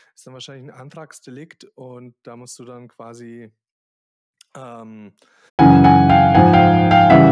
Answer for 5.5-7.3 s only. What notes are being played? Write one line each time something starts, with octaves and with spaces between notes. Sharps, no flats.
F#2 C#3 E3 F#5 G#5
F#5 G#5
F5 G5
G#2 F3 F#5 G#5
F5 G5
F5 G5
C#3 E3 G3 E5 F#5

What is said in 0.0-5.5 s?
ist dann wahrscheinlich ein Antragsdelikt und da musst du dann quasi ähm,